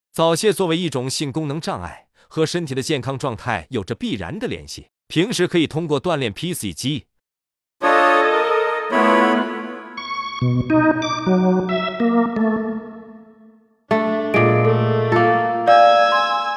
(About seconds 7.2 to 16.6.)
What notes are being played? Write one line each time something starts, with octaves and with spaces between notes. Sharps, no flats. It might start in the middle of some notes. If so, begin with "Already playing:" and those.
D4 F4 A4 C#5 D#5
A#4
A3 B3 E4 F4 C#5 B5
C#6
B2
D#4
D6
F#3
E5
A#3
A3
A3 D4
A#2 G#3 D7
A3 A4
A#3 F4 A4
D5 F5 G#5 E6
C6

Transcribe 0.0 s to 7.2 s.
早泄作为一种性功能障碍，和身体的健康状态有着必然的联系。平时可以通过锻炼 PC 肌、